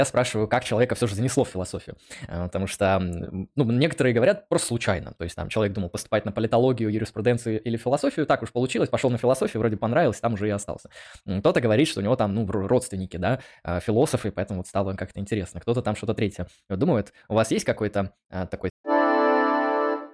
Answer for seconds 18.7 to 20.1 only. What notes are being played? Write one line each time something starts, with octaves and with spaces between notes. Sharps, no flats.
C4 D4 E4 A4 D5